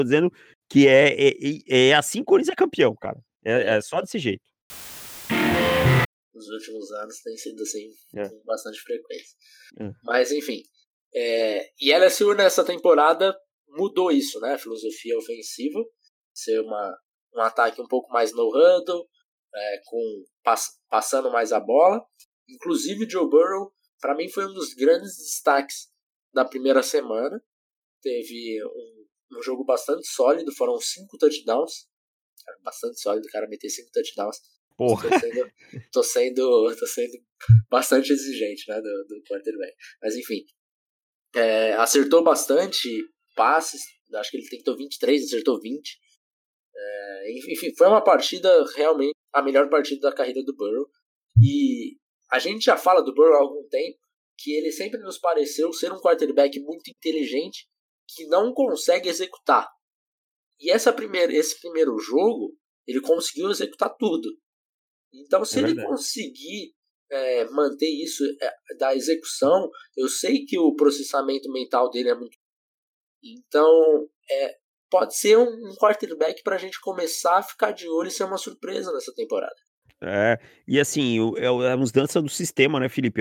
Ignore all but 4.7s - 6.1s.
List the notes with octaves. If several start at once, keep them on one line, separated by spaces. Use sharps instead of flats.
A#3 D#4 F4
E2 C5
C3 F4 F#4 B4